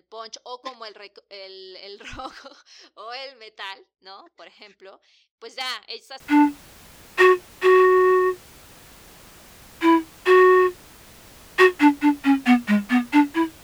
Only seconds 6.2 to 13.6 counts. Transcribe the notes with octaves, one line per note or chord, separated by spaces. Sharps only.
D4
F#4
F#4
E4
F#4
F#4
D4
D4
C#4
B3
G#3
B3
D4
E4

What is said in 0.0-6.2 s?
punch o como el, el, el rojo o el metal, ¿no? Por ejemplo, pues ya, esas